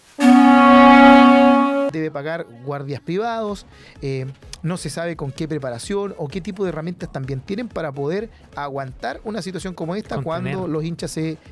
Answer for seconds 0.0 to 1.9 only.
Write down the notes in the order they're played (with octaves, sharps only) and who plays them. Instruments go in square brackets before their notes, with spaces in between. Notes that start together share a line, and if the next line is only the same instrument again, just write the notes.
[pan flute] B3 [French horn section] C#4